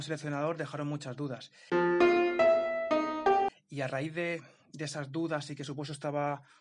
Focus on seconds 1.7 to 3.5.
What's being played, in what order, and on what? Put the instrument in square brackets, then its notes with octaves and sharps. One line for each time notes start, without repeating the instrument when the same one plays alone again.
[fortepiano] F3
F4
E5
D#4
G4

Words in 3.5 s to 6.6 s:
y a raíz de, esas dudas y que su puesto estaba